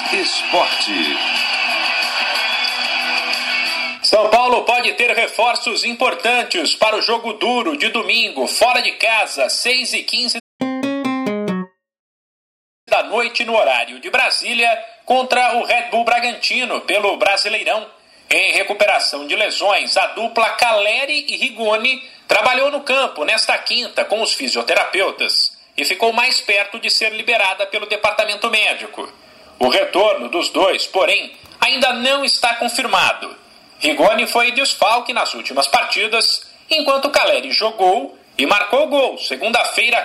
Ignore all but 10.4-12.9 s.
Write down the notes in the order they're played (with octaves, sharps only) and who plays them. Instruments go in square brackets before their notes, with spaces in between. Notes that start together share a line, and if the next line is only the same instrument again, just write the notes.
[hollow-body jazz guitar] C4
C#4
C4
G#3
F#3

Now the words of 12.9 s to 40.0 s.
da noite no horário de Brasília, contra o Red Bull Bragantino pelo Brasileirão. Em recuperação de lesões, a dupla Caleri e Rigoni Trabalhou no campo nesta quinta com os fisioterapeutas e ficou mais perto de ser liberada pelo departamento médico. O retorno dos dois, porém, ainda não está confirmado. Rigoni foi desfalque nas últimas partidas, enquanto Caleri jogou e marcou gol segunda-feira